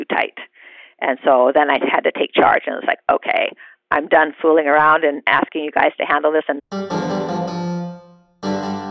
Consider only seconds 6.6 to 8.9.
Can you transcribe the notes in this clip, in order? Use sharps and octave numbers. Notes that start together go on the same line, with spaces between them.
G3
E2 D3 F3
G3
F3
F3
G2 D3 G3
G3